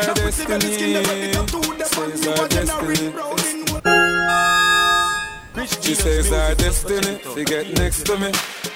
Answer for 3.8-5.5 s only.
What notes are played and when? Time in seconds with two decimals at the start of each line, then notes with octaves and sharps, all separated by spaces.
3.85 F3 G#4 F5 F6 G#6
4.29 A5 D#6